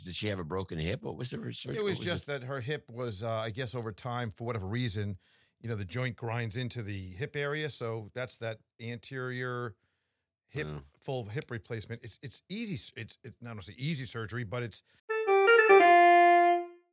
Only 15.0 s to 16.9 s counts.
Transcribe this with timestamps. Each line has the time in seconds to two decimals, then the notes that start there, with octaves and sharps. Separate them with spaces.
15.10 A4
15.27 G4
15.48 A#4
15.58 A4
15.69 G4
15.80 F4